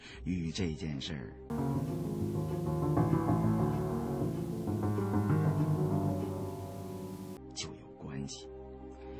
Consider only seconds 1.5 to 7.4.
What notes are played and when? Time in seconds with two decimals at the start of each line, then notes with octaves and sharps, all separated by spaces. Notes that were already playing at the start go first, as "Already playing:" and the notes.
Already playing: D2 A#3
1.58 C#3
1.74 G#1
1.90 F3
2.05 G#3
2.20 G#2
2.35 D#2
2.51 F3
2.66 D#2
2.82 D3
2.97 A1
3.13 E3
3.28 A1
3.43 A2
3.59 D2
3.75 F#3
3.90 A#3
4.05 C#3
4.21 A1
4.36 F3
4.52 A3
4.67 G#2
4.83 G#2
4.98 G3
5.13 G#2
5.29 D#3
5.44 G1
5.60 D#3
5.76 F#3
5.91 G2
6.07 F#2
6.22 G3
6.37 F#2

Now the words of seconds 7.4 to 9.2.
就有关系。